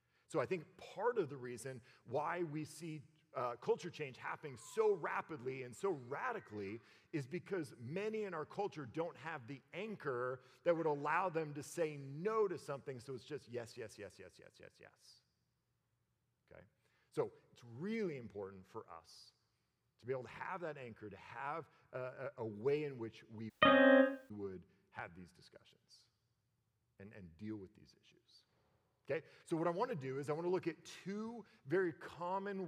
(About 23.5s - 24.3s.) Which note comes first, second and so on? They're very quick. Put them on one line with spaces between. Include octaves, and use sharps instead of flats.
D#5 C#4 C4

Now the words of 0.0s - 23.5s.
So I think part of the reason why we see uh, culture change happening so rapidly and so radically is because many in our culture don't have the anchor that would allow them to say no to something. So it's just yes, yes, yes, yes, yes, yes, yes. Okay? So it's really important for us to be able to have that anchor, to have a, a way in which we